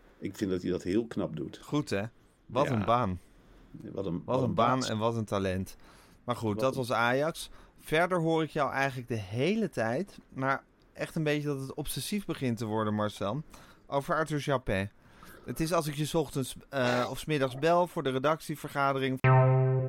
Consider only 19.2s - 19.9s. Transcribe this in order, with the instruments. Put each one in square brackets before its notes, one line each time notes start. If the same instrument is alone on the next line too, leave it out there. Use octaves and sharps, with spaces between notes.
[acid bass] C3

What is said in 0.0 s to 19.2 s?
Ik vind dat hij dat heel knap doet. goed hè. Wat Ja. een baan. Wat een, Wat een baan en wat een talent. Maar goed, Wat dat was Ajax. Verder hoor ik jou eigenlijk de hele tijd, maar echt een beetje dat het obsessief begint te worden, Marcel, over Arthur Japin. Het is als ik je 's ochtends eh, of 's middags bel voor de redactievergadering